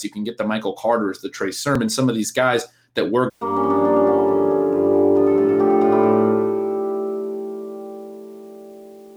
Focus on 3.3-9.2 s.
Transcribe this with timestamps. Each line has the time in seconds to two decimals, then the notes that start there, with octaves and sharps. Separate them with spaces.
3.41 G2 A#3
3.56 C#4
3.63 F3
3.70 D4
3.85 G2 D4
3.96 C#4
4.07 D3 C#4
4.18 E4
4.28 F3
4.51 F3
4.72 G2
4.94 D3
5.15 F3 F4
5.27 A4
5.38 A2 F4
5.49 A4
5.59 A2 G4
5.70 F4
5.81 A2 F4
5.92 E4
6.03 A2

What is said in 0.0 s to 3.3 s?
You can get the Michael Carters, the Trey Sermon, some of these guys that were